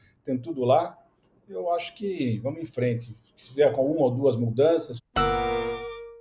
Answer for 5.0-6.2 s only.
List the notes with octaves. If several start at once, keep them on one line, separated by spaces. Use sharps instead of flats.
G1 A#2 B3 A#4 F#5 D6 E6